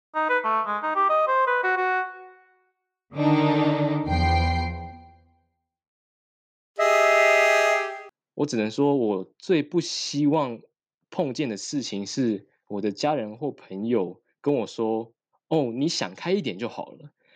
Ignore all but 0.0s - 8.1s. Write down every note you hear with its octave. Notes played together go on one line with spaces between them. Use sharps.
D#4
B4
A3
G#3
D#4
G4
D#5
C5
B4
F#4
F#4
D3 D#3 D4 D#4
E2 F3 G5 C7
G4 G#4 D#5 E5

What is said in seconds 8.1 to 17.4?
我只能说，我最不希望碰见的事情是我的家人或朋友跟我说。哦，你想开一点就好了。